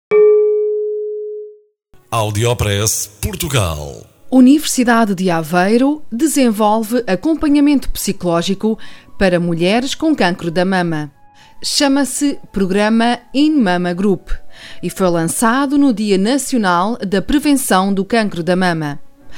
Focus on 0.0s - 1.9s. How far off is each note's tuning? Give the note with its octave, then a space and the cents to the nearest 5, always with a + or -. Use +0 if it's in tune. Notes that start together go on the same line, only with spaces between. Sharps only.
G#4 +30